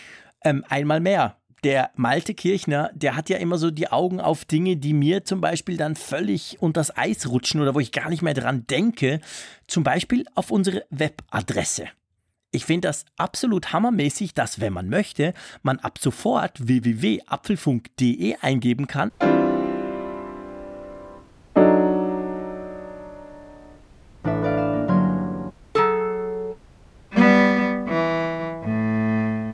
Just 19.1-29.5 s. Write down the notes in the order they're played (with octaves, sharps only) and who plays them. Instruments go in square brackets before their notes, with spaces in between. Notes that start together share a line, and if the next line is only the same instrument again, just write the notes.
[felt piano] E3 G3 C4 D4 E4 F4
[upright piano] F#3 D4 D#4 A4 D#5
[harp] A1 D4 B4 E5
B4 D5 F5
F5 E7
A#3
G1 F#3 A#3 C#4 C6 G#6
[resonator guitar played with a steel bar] F#3 G#4 A4
[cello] G3 B3
E3
A2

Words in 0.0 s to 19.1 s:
Ähm, einmal mehr der Malte Kirchner, der hat ja immer so die Augen auf Dinge, die mir zum Beispiel dann völlig unters Eis rutschen oder wo ich gar nicht mehr dran denke. Zum Beispiel auf unsere Webadresse. Ich finde das absolut hammermäßig, dass, wenn man möchte, man ab sofort www.apfelfunk.de eingeben kann